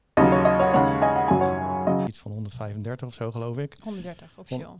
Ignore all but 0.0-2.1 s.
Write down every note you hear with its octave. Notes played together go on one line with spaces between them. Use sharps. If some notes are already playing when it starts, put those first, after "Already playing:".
D#2 C#3 F#3 D#5
C#5
D#5
C#5 F#5
D#2 C#3 G#3 C#5 F#5
D#5 G#5
F#5
F#2 C#3 F#3 G#5
C#5 F#5
C#3 F#3 D#5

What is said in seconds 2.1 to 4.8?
Iets van 135 of zo geloof ik. 130 officieel.